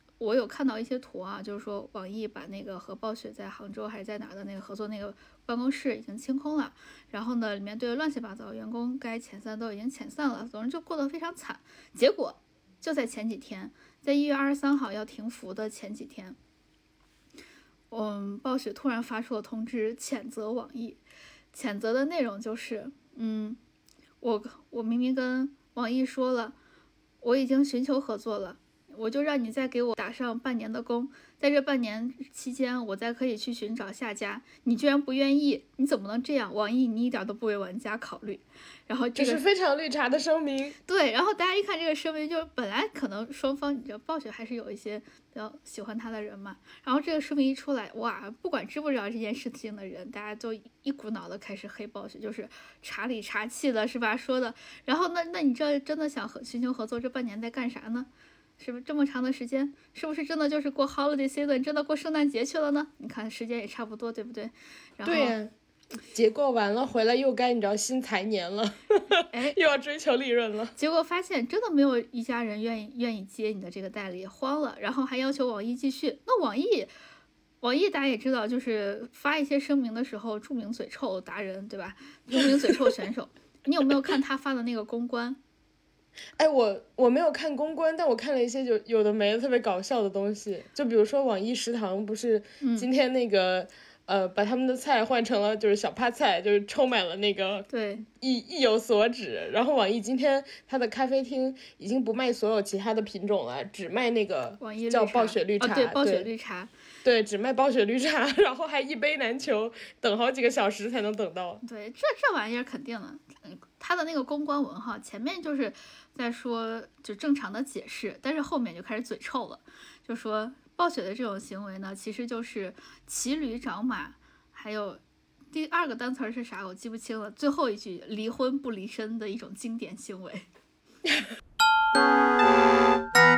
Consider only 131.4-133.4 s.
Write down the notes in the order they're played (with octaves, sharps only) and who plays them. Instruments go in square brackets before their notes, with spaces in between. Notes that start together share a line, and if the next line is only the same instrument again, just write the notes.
[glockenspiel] A5 F6 G7
[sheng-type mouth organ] B3 G#4 [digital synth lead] C#4 [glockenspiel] G6
[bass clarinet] D#2 [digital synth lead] A5
[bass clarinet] E3 [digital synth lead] B3 [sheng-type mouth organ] B4 A#5 [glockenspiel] F6 A#6 C#7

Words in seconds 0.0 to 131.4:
我有看到一些图啊，就是说网易把那个和暴雪在杭州还是在哪的那个合作那个办公室已经清空了，然后呢，里面堆得乱七八糟，员工该遣散都已经遣散了，总之就过得非常惨。结果就在前几天，在一月二十三号要停服的前几天，嗯，暴雪突然发出了通知，谴责网易，谴责的内容就是，嗯，我我明明跟网易说了。我已经寻求合作了，我就让你再给我打上半年的工，在这半年期间，我再可以去寻找下家。你居然不愿意，你怎么能这样？网易，你一点都不为玩家考虑。然后这是非常绿茶的声明。对，然后大家一看这个声明，就本来可能双方，你知道，暴雪还是有一些比较喜欢他的人嘛。然后这个声明一出来，哇，不管知不知道这件事情的人，大家都一股脑的开始黑暴雪，就是查理查气的，是吧？说的。然后那那你这真的想和寻求合作，这半年在干啥呢？是不是这么长的时间？是不是真的就是过 holiday season，真的过圣诞节去了呢？你看时间也差不多，对不对？然后。节过完了回来又该你知道新财年了，哎， 又要追求利润了。结果发现真的没有一家人愿意愿意接你的这个代理，慌了，然后还要求网易继续。那网易，网易大家也知道，就是发一些声明的时候，著名嘴臭达人，对吧？著名嘴臭选手，你有没有看他发的那个公关？哎，我我没有看公关，但我看了一些有有的没的特别搞笑的东西，就比如说网易食堂不是今天那个。呃，把他们的菜换成了就是小趴菜，就是充满了那个对意意有所指。然后网易今天它的咖啡厅已经不卖所有其他的品种了，只卖那个叫暴雪绿茶，对暴雪绿茶，对只卖暴雪绿茶，然后还一杯难求，等好几个小时才能等到。对，这这玩意儿肯定的，嗯，它的那个公关文哈，前面就是在说就正常的解释，但是后面就开始嘴臭了，就说。暴雪的这种行为呢，其实就是骑驴找马，还有第二个单词是啥，我记不清了。最后一句离婚不离身的一种经典行为，